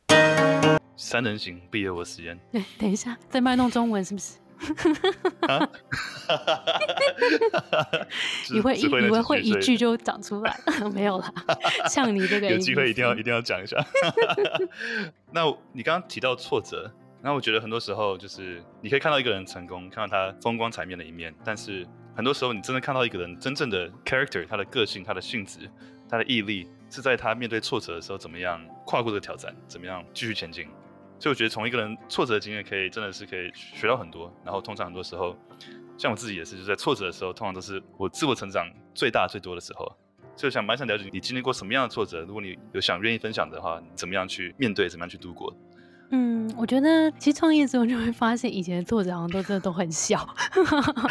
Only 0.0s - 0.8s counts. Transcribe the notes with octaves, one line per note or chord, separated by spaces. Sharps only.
D#3 B4 D#5
C#4
D#3